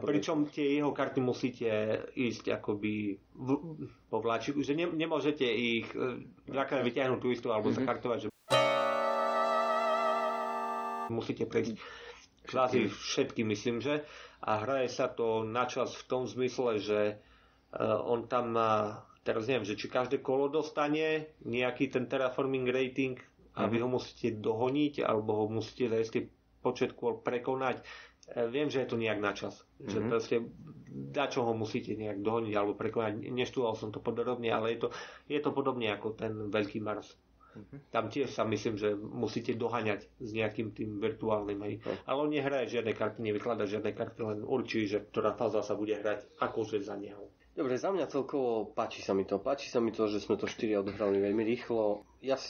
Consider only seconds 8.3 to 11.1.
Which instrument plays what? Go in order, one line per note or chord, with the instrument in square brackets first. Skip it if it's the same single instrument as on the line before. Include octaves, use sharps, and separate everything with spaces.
[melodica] A#3 G4 A5 [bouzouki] D4 C#5 D#5 [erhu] E5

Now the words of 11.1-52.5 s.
musíte prejsť kvázi všetky, myslím, že. A hraje sa to na čas v tom zmysle, že uh, on tam má, teraz neviem, že či každé kolo dostane nejaký ten terraforming rating a vy ho mhm. musíte dohoniť, alebo ho musíte za istý počet kôl prekonať. Uh, viem, že je to nejak na čas. Mm-hmm. Že mhm. proste čo ho musíte nejak dohoniť alebo prekonať. Neštúval som to podrobne, ale je to, je to podobne ako ten veľký Mars. Uh-huh. Tam tiež sa myslím, že musíte dohaňať s nejakým tým virtuálnym. Hej. Uh-huh. Ale on nehraje žiadne karty, nevykladá žiadne karty, len určí, že ktorá fáza sa bude hrať akože za neho. Dobre, za mňa celkovo páči sa mi to. Páči sa mi to, že sme to 4 odohrali veľmi rýchlo. Ja si